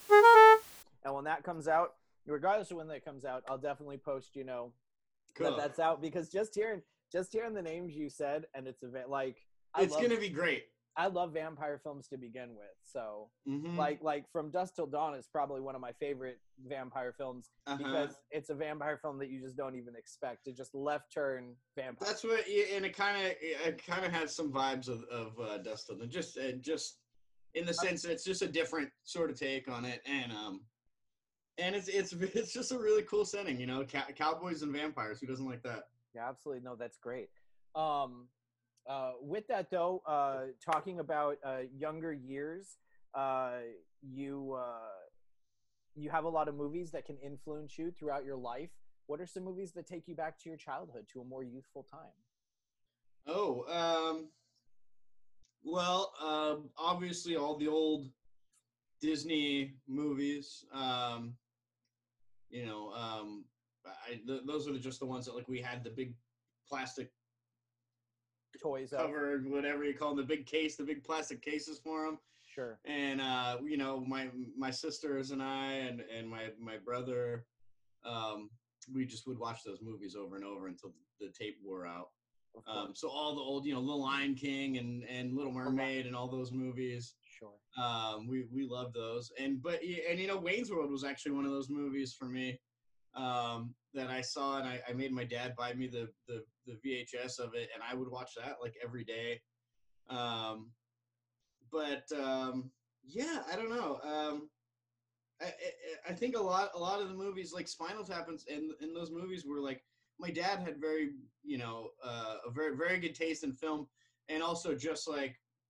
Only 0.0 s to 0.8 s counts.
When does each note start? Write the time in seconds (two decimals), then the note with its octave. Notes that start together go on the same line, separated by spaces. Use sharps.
0.11 G#4
0.23 A#4
0.34 A4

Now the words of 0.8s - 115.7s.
And when that comes out, regardless of when that comes out, I'll definitely post. You know Cool. that that's out because just hearing just hearing the names you said and it's a va- like I it's love, gonna be great. I love vampire films to begin with. So Mhm. like like from Dusk Till Dawn is probably one of my favorite vampire films Uh-huh. because it's a vampire film that you just don't even expect. It just left turn vampire. That's what, and it kind of it kind of has some vibes of of uh, Dusk Till Dawn. Just uh, just in the sense that it's just a different sort of take on it, and um, and it's it's it's just a really cool setting, you know, cow- cowboys and vampires. Who doesn't like that? Yeah, absolutely. No, that's great. Um, uh, with that though, uh, talking about uh, younger years, uh, you uh, you have a lot of movies that can influence you throughout your life. What are some movies that take you back to your childhood, to a more youthful time? Oh, um, well, um, obviously all the old Disney movies. Um, you know, um, I, th- those are the, just the ones that like we had the big plastic Toys up, covered, whatever you call them, the big case, the big plastic cases for them. sure. And uh, you know, my my sisters and I and and my my brother, um, we just would watch those movies over and over until the tape wore out. Um, so all the old, you know, The Lion King and and Little Mermaid and all those movies, Sure. um, we we love those. And but and you know, Wayne's World was actually one of those movies for me um, that I saw, and I, I made my dad buy me the, the the VHS of it, and I would watch that like every day. Um, but um, yeah, I don't know. Um, I, I I think a lot a lot of the movies like Spinal Tap and in those movies were like my dad had very you know uh, a very very good taste in film, and also just like